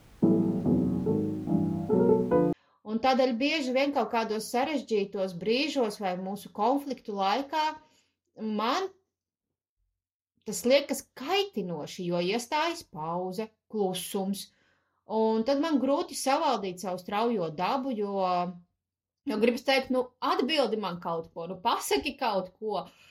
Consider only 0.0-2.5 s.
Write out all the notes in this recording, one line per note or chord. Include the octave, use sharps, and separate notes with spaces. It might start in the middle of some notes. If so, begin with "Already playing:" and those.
B1 A2 E3 G3 E4
F#1 E2 C3 D#3 F#3
G#1 G#2 D#3 F#3 A4
A1 G2 E3
C#2 B2 F#3 A4
A#4
A4
D3 F3 B4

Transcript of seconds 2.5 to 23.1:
Un tādēļ bieži vien kaut kādos sarežģītos brīžos vai mūsu konfliktu laikā man tas liekas kaitinoši, jo iestājas pauze, klusums. Un tad man grūti savaldīt savu straujo dabu, jo Jo gribas teikt, nu, atbildi man kaut ko, nu, pasaki kaut ko.